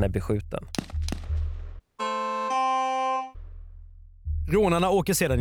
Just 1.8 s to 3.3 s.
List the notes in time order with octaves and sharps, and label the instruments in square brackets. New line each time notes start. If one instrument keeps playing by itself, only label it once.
[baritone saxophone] A3 [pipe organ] C5
[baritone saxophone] C4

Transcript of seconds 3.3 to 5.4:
Rånarna åker sedan